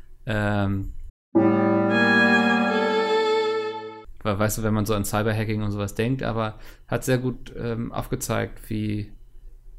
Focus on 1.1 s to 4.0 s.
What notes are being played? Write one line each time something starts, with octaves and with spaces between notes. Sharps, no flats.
A2 G3 B3
A#3 G#5
A4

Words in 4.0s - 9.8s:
weil, weißt du, wenn man so an Cyberhacking und sowas denkt, aber hat sehr gut ähm, aufgezeigt, wie,